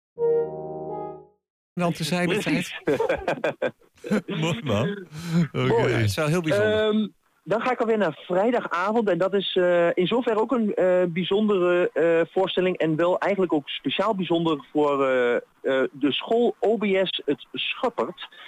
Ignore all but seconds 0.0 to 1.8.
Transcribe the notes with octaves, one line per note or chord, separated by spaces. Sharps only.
D#2 D#3 F#3 A#4
G#4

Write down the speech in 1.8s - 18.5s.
Dan tezijde tijd. Mooi man. Oké. Mooi. Ja, het is wel heel bijzonder. Ehm, dan ga ik alweer naar vrijdagavond. En dat is eh, in zoverre ook een eh, bijzondere eh, voorstelling. En wel eigenlijk ook speciaal bijzonder voor eh, eh, de school OBS Het Schuppert.